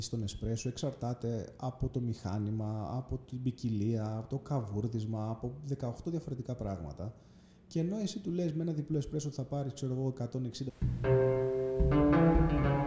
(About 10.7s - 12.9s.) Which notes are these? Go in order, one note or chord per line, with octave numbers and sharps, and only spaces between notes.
B2
C3
C#3
D3
E3
D#3
D3
C3
C#3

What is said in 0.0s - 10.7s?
στον εσπρέσο, εξαρτάται από το μηχάνημα, από την ποικιλία, από το καβούρδισμα, από 18 διαφορετικά πράγματα. Και ενώ εσύ του λες με ένα διπλό εσπρέσο ότι θα πάρεις ξέρω εγώ, 160